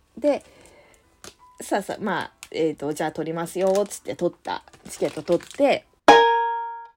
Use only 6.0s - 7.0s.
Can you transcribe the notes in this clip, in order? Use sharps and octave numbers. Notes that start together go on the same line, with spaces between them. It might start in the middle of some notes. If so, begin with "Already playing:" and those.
A#4 G#5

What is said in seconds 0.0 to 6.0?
でさあさあまあ、えーと、じゃあ取りますよっつって取ったチケット取って